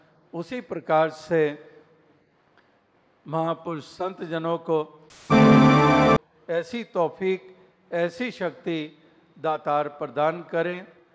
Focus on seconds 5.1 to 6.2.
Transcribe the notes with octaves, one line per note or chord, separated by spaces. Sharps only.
D#2 D3 A3 C4 D6
D6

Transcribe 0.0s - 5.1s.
उसी प्रकार से महापुरुष संत जनों को